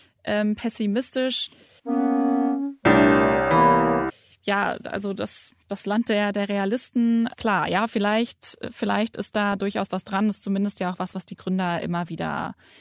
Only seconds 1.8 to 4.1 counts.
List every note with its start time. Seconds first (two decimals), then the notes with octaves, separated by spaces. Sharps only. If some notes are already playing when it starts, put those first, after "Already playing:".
1.86 A#3 B3 C#4
2.85 C2 A#2 G3 A3 D4 C#5
3.51 E3 A#3 B3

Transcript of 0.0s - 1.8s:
ähm, pessimistisch?